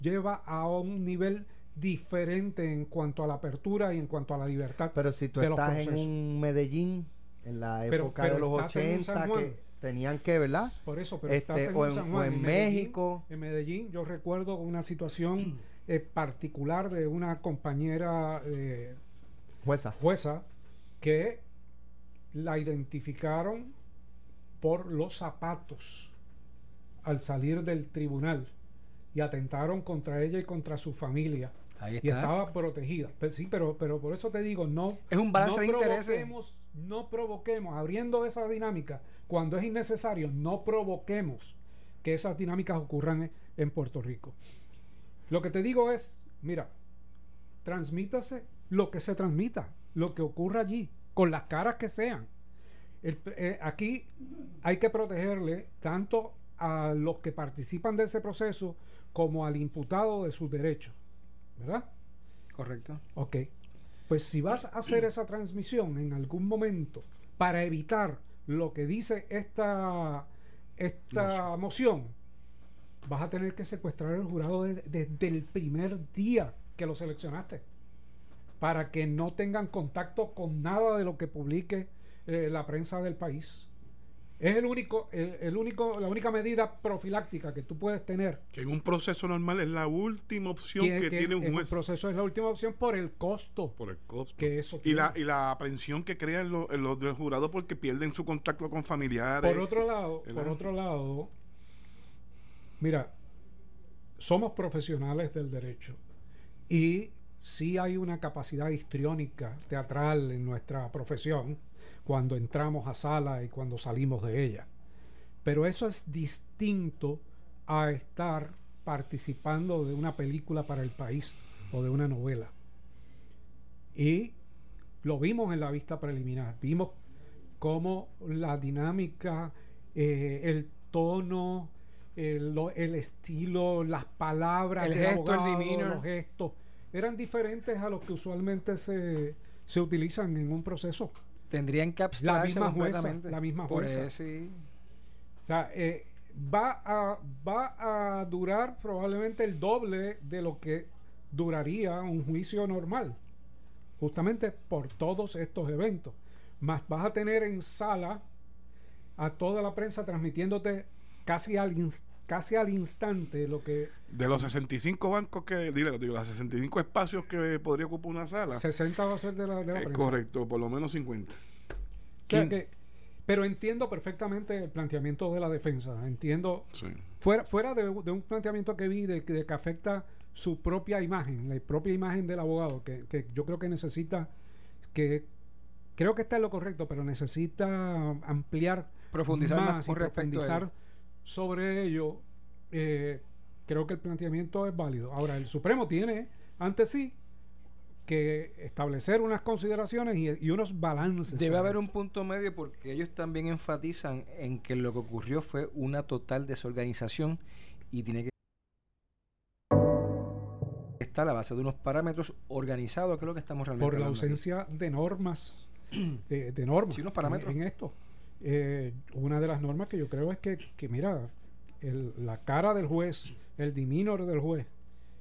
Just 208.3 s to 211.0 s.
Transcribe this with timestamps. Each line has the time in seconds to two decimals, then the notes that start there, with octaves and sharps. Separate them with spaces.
209.71 G#1 D3 B3 C#5